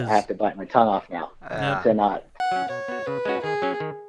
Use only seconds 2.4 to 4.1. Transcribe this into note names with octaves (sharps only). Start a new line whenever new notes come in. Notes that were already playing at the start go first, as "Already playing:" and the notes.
Already playing: F#5
F#3 C#4
B2 C#5
B3 F#4
C#3 B4
G#3 C#4 F#4
D#3 G#4
F#3 C#4
D#3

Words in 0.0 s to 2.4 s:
I have to bite my tongue off now Yeah. to not,